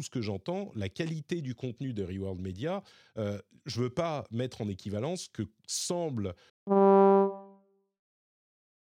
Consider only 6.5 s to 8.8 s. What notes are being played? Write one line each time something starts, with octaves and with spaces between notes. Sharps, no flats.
G3